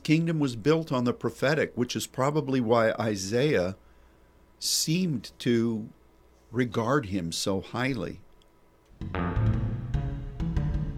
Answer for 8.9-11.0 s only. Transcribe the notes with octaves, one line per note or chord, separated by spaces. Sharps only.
F2
F#2
F2
A2
A#2
B2
C#3
E3
D3
C#3